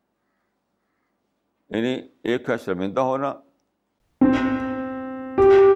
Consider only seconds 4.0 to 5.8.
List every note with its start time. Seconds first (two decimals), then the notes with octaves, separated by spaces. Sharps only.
4.21 C4
5.38 G4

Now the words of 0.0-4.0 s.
یعنی ایک ہے شرمندہ ہونا